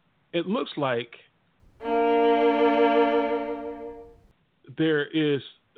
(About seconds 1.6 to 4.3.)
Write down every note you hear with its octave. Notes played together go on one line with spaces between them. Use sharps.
A#3 D4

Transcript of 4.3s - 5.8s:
there is